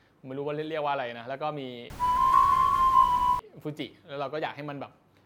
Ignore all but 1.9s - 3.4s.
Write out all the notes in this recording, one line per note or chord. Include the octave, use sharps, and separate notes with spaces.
B5
C6
C#6
C6
C6
B5